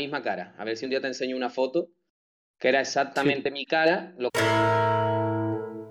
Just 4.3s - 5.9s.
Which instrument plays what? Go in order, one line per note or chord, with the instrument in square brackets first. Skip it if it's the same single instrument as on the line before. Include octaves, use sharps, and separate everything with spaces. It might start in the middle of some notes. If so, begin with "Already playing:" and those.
[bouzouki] A2 E4 A#4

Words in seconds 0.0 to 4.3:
misma cara. A ver si un día te enseño una foto que era exactamente sí. mi cara, lo